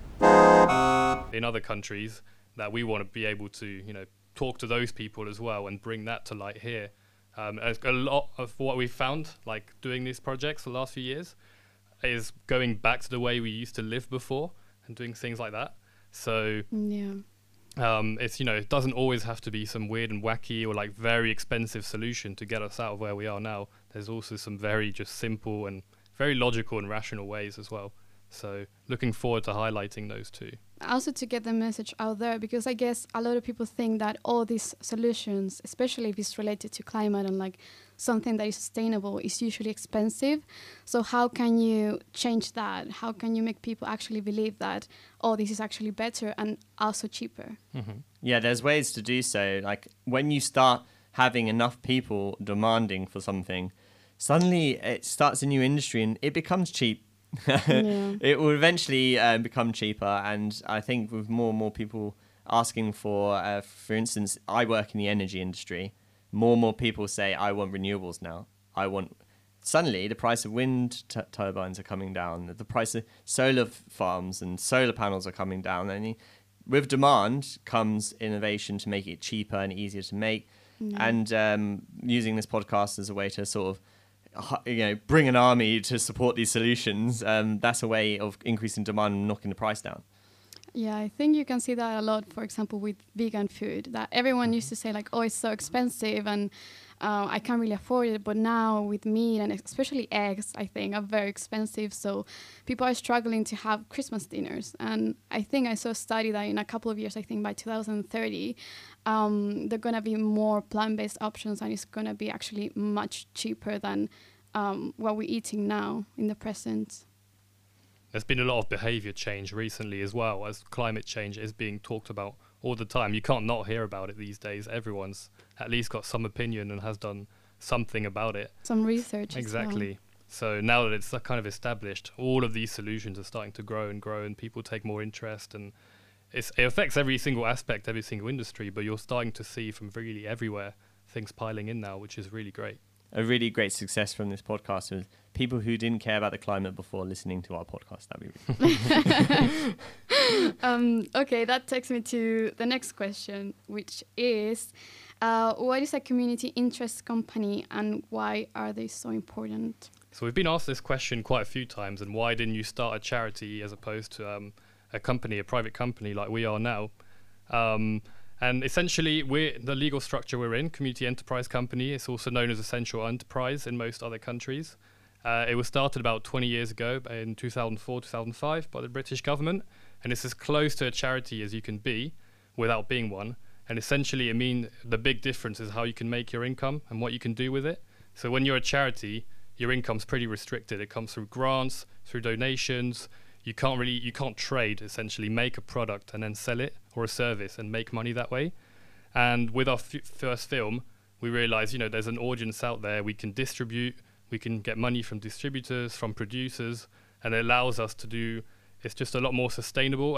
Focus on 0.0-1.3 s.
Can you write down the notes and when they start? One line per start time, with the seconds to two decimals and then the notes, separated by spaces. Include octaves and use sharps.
0.22 F3 G#3 B3 D#4 G#4 C5
0.69 C3 F#5 C#6 D#6 E6